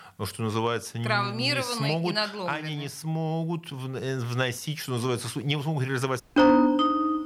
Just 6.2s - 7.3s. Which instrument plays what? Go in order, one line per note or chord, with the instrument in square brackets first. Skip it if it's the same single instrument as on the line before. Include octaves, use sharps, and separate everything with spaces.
[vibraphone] B3 D#4 [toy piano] D4 C5 A#5
[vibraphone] D#4